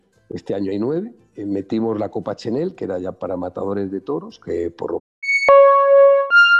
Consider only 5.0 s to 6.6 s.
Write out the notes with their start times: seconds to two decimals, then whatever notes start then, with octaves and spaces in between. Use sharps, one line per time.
5.23 C#7
5.49 C#5
6.30 F6